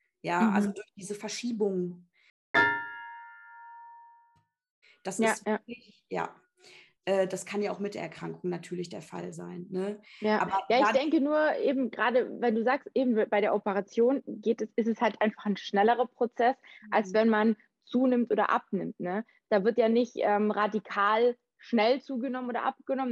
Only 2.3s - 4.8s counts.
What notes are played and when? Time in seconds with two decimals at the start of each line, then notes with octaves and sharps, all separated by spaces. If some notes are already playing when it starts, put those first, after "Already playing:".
2.54 A#5 F6 G#6 A6 C7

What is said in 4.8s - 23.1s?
Das ja, ist wirklich, ja. ja. Äh, das kann ja auch mit der Erkrankung natürlich der Fall sein. Ne? Ja, Aber ja ich denke nur eben gerade, wenn du sagst, eben bei der Operation geht es, ist es halt einfach ein schnellerer Prozess, mhm. als wenn man zunimmt oder abnimmt. Ne? Da wird ja nicht ähm, radikal schnell zugenommen oder abgenommen.